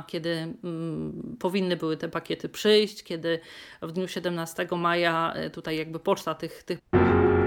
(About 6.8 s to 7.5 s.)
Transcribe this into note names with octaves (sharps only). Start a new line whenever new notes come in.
F#1 F2 F3 A#3 F#4
G#4
F#4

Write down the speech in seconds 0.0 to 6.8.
kiedy mm, powinny były te pakiety przyjść, kiedy w dniu 17 maja e, tutaj jakby poczta tych, tych